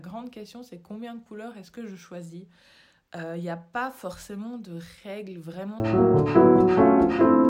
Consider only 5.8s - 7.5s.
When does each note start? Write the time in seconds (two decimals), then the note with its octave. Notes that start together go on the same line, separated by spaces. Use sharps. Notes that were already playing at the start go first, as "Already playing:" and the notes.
Already playing: A2
5.93 F#3 A#3
6.14 D3
6.35 F#3 B3 E4
6.55 F#3
6.77 A3 C#4 F4
6.98 F3
7.19 A3 C4 E4